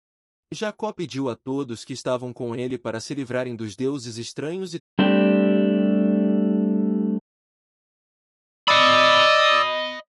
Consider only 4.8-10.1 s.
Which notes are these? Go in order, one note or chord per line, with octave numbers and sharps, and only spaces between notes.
G3 A3 C4 D4 G4
D5 D#5 B5 D#6 E6